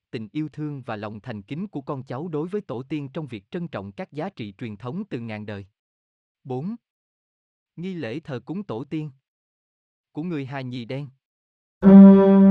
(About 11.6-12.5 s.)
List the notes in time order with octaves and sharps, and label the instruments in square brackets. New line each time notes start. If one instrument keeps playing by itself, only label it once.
[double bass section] G3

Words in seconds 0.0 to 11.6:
tình yêu thương và lòng thành kính của con cháu đối với tổ tiên trong việc trân trọng các giá trị truyền thống từ ngàn đời. 4. Nghi lễ thờ cúng tổ tiên của người Hà Nhì đen.